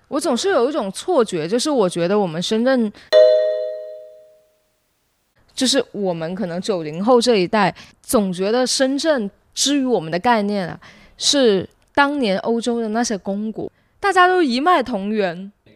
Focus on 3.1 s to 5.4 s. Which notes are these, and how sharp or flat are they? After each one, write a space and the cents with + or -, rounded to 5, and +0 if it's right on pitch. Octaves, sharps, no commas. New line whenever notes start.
G#4 +45 B4 +40 D#5 +0